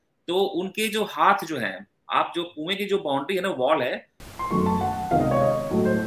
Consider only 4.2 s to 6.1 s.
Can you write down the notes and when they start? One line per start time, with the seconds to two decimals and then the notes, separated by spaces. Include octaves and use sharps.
4.39 C6
4.51 F#2 D#3 A3 C#6
4.66 A5
4.81 F#5
5.11 C#2 C3 D#3 F5
5.21 D#5
5.31 C#5
5.41 D#5
5.71 A2 F#3 A3
5.85 C5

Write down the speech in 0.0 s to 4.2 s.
तो उनके जो हाथ जो है आप जो कुएँ की जो बाउंड्री है ना वॉल है